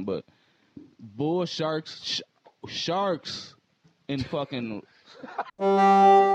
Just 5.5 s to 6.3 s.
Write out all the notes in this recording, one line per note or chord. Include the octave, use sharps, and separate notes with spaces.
G3
G4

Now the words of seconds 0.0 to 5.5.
But bull sharks, sh- sharks in fucking